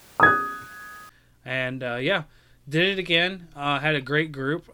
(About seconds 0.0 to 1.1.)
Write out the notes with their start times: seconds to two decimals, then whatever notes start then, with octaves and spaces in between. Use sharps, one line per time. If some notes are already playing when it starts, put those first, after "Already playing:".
0.20 D#6
0.23 G#6
0.26 F#6